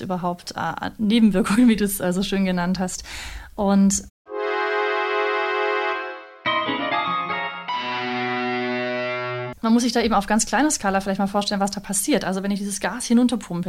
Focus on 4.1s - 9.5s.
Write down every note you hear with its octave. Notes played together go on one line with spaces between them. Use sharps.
E4 F#4 G#4 C5
E4 D#5 C6
C#4 D#4 G#4 B4
F4 D5 D#5
F5 G#5 A5 D6 D#6
F3 C#6 D#6
G#4 C#5 E5 F5 A#5
B2 B5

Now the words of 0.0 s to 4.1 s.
überhaupt äh, Nebenwirkungen, wie du es äh, so schön genannt hast. Und